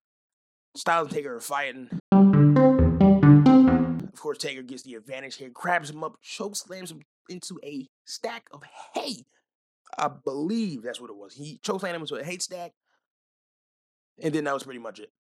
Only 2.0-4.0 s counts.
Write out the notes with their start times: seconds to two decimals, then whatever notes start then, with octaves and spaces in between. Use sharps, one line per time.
2.12 G3
2.33 D3
2.56 C4
2.79 E2
3.01 G3
3.23 D3
3.46 C4
3.67 E2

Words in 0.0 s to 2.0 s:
Styles and Taker are fighting.